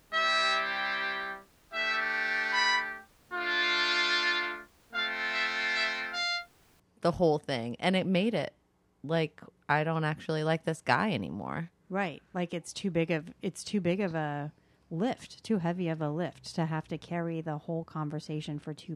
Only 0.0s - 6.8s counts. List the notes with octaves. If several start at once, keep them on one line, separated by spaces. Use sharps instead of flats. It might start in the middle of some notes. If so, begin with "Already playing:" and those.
G3 C4 E4 G4 E5
A3 D4 G4 E5
B5
A3 D4 F4
A3 C4 F4 F5
E5
E5
F5